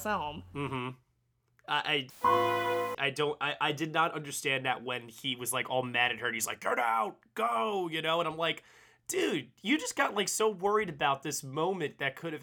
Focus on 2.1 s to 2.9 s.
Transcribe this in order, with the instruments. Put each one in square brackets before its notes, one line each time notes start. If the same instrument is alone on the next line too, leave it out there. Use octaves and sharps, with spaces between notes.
[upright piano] A1 C6 F#6 [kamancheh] F4 B4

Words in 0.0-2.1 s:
film. Mm-hmm. I,